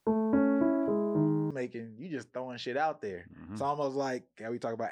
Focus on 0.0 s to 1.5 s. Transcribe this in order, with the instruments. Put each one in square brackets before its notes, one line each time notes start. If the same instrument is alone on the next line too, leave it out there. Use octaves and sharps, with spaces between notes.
[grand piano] A3
C#4
E4
G#3
D#3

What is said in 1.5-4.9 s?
making, you just throwing shit out there. Mhm. It's almost like how we talk about